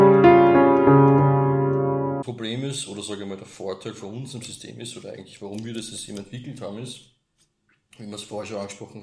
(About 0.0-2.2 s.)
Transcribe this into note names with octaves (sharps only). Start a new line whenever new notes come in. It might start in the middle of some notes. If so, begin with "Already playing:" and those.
Already playing: C#3 G3 C#4
F4
C#4
C#3
C#3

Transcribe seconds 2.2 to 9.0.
Problem ist, oder sage ich mal, der Vorteil von uns im System ist, oder eigentlich warum wir das System entwickelt haben, ist, wie wir es vorher schon angesprochen